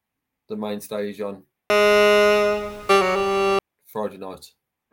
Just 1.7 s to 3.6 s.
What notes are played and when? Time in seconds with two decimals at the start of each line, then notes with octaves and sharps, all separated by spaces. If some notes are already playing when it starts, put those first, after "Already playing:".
Already playing: G#3
2.89 G3
3.02 F#3
3.16 G3